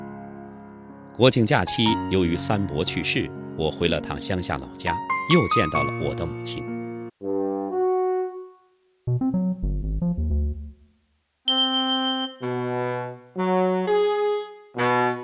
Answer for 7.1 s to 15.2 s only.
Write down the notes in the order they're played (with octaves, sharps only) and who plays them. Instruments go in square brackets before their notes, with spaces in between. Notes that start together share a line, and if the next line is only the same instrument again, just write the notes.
[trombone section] G2
F#4
[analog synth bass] B2
C4
F#3
G1
G#1
F3
D#2
D2
[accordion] C4 [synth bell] G7
[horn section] B2
F#3
G#4
B2